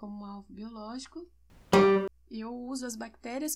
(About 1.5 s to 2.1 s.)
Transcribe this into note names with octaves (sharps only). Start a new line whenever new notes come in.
G3